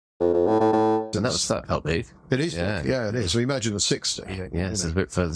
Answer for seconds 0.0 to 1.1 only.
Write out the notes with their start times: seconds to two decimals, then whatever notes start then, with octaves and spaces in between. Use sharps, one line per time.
0.21 F2
0.34 F2
0.47 A2
0.60 A2
0.73 A2